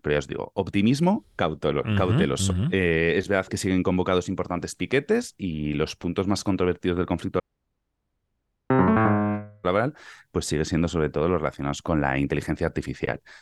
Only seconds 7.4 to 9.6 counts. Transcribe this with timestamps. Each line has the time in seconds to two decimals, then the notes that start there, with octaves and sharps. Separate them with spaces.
8.70 C3
8.79 F#2
8.88 A3
8.96 A2
9.05 G#2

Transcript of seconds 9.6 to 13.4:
laboral, pues sigue siendo sobre todo los relacionados con la inteligencia artificial.